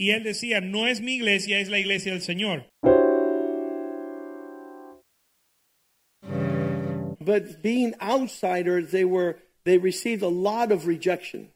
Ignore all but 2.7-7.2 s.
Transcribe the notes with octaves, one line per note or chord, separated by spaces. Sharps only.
D4 E4 F#4 G4 C5 C#5
G2 C#3 E3